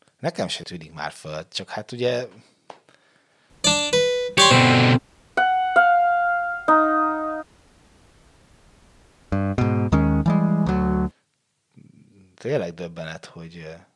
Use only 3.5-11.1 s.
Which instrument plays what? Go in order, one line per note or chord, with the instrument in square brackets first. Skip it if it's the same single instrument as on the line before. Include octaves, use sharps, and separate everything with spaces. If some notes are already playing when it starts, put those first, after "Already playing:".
[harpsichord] D4 D5
B4
[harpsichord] G4 D5 C6 [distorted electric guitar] C#5
[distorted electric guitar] B2 D3 [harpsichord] C4
[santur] F#5
F5
D#4
[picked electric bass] G2
G#2 B2
D#2 D#3 G#3 C#4
E3 G3 G#3
D2 F#3